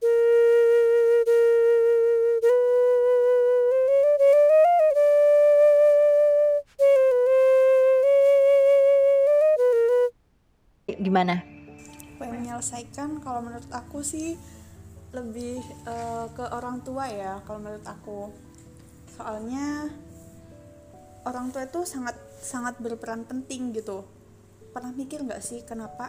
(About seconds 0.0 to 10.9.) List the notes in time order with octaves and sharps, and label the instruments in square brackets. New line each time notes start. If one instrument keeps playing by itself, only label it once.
[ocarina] A#4
A#4
A#4
B4
C5
C#5
D5
C#5
D5
D#5
F5
D#5
C#5
D5
C#5
C5
B4
C5
C#5
D5
D#5
B4
A#4
B4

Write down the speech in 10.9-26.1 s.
gimana? Upaya menyelesaikan? Kalau menurut aku sih lebih uh, ke orang tua ya kalau menurut aku. Soalnya orang tua itu sangat sangat berperan penting gitu. Pernah mikir nggak sih kenapa